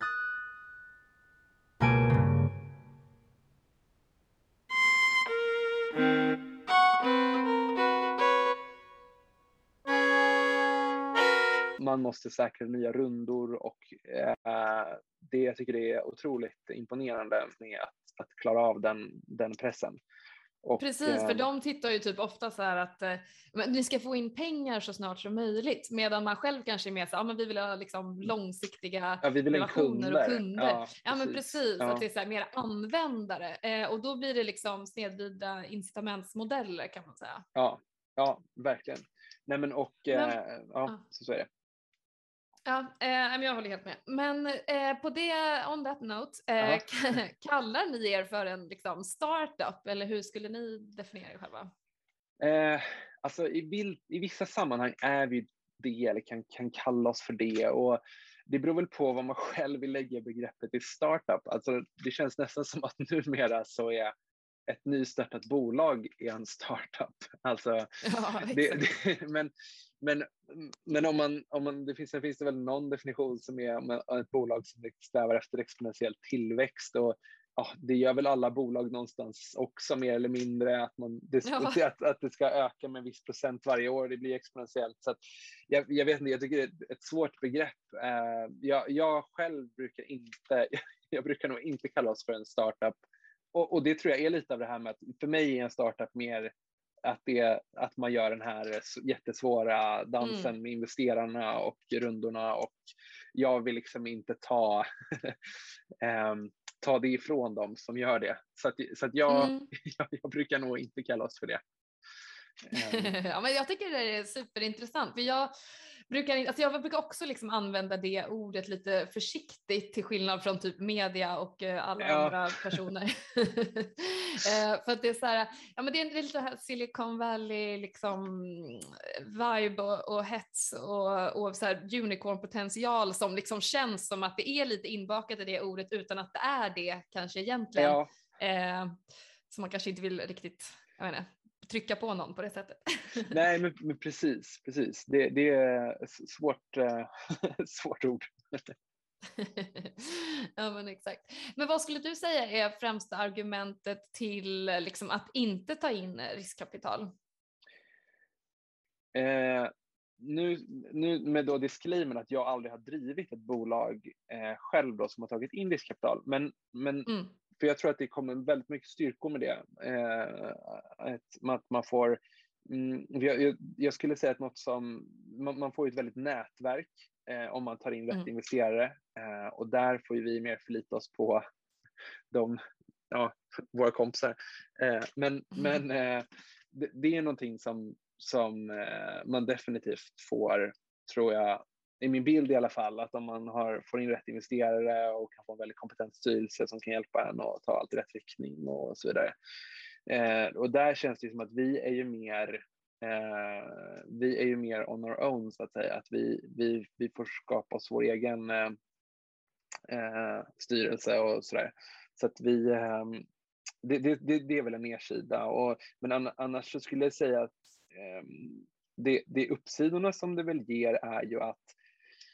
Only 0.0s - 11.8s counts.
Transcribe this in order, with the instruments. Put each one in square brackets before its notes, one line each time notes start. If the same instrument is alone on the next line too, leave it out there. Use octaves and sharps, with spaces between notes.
[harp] D#6 F#6 A6
C#2 B2 A#3 G#5 A5 D7
G2 C#3
[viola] C6
A#4
D#3 C4
[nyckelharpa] F#5 C#6
C4 B4
A#4
F#4 B4
B4 C#5
[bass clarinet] C#4 [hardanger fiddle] G#4 B4 [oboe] C#5
[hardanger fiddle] F#4 B4 [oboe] A#4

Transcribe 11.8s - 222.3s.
man måste säkra nya rundor och eh, det jag tycker det är otroligt imponerande med att, att klara av den, den pressen. Och, Precis, för eh, de tittar ju typ ofta så här att eh, ni ska få in pengar så snart som möjligt medan man själv kanske är mer så ja men vi vill ha liksom långsiktiga ja, vi vill relationer kunder. och kunder. Ja, ja men precis, ja. att det är så här, mer användare eh, och då blir det liksom snedvridna incitamentsmodeller kan man säga. Ja, ja verkligen. Nej men och men, eh, ja, så är det. Ja, eh, jag håller helt med. Men eh, på det, on that note, eh, kallar ni er för en liksom, startup eller hur skulle ni definiera er själva? Eh, alltså i, vill, i, vissa sammanhang är vi det eller kan, kan kalla oss för det och det beror väl på vad man själv vill lägga begreppet i startup. Alltså det känns nästan som att numera så är ett nystartat bolag är en startup. Alltså, ja, det, det, men men, men om man, om man, det finns, det finns det väl någon definition som är ett bolag som strävar efter exponentiell tillväxt och ja, det gör väl alla bolag någonstans också mer eller mindre att, man, det, ja. att, att det ska öka med en viss procent varje år, det blir exponentiellt. Så jag, jag, vet inte, jag tycker det är ett svårt begrepp. Uh, jag, jag själv brukar inte, jag brukar nog inte kalla oss för en startup och, och det tror jag är lite av det här med att för mig är en startup mer att, det, att man gör den här jättesvåra dansen mm. med investerarna och rundorna och jag vill liksom inte ta, um, ta det ifrån dem som gör det. Så att, så att jag, mm. jag, jag, brukar nog inte kalla oss för det. ja, men jag tycker det är superintressant för jag brukar, alltså jag brukar också liksom använda det ordet lite försiktigt till skillnad från typ media och eh, alla ja. andra personer. Eh, för att det är så här, ja men det är lite här Silicon Valley liksom vibe och, och hets och, och så här unicorn potential som liksom känns som att det är lite inbakat i det ordet utan att det är det kanske egentligen. Ja. Eh, så man kanske inte vill riktigt, jag inte, trycka på någon på det sättet. Nej, men, men precis, precis. Det, det är svårt, äh, svårt ord. ja men exakt. Men vad skulle du säga är främsta argumentet till liksom, att inte ta in riskkapital? Eh, nu, nu med då disclaimer att jag aldrig har drivit ett bolag eh, själv då som har tagit in riskkapital, men, men mm. För jag tror att det kommer väldigt mycket styrkor med det. Eh, att, att man får Mm, jag, skulle säga att något som man, får ett väldigt nätverk eh, om man tar in rätt mm. investerare eh, och där får vi mer förlita oss på de, ja, våra kompisar. Men mm. men det, är någonting som, som man definitivt får, tror jag, i min bild i alla fall, att om man har, får in rätt investerare och kan få en väldigt kompetent styrelse som kan hjälpa en att ta allt i rätt riktning och så vidare, Eh, och där känns det som att vi är ju mer eh, vi är ju mer on our own så att säga, att vi, vi, vi får skapa oss vår egen eh, eh styrelse och sådär. Så att vi, eh, det, det, det, är väl en nedsida. Och, men annars så skulle jag säga att eh, det, det uppsidorna som det väl ger är ju att